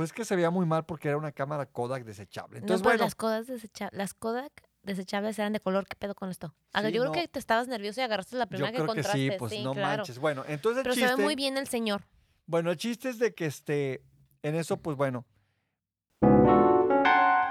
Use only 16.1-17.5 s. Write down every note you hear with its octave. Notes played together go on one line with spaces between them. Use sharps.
C#2 G#2 B2 E3 B3 C#4
D4 F4 F#4 A4
C#4
F#5 G5 A5 A#5 C6 G#6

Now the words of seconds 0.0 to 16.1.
Pues que se veía muy mal porque era una cámara Kodak desechable. no, Entonces, pero bueno, las Kodak, desecha- las Kodak desechables eran de color. ¿Qué pedo con esto? Ah, Sí, yo no. creo que te estabas nervioso y agarraste la yo primera que creo que encontraste. sí, pues no claro. manches. Bueno, entonces el Pero chiste... se ve muy bien el señor. Bueno, el chiste es de que este, en eso, pues bueno,